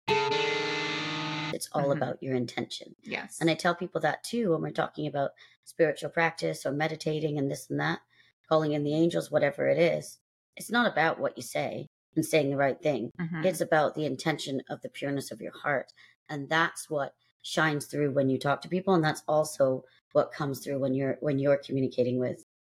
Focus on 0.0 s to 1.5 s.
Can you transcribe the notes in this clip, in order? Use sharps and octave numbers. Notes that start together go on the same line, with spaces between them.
C#3 G#4 A4 A5
D#3 D4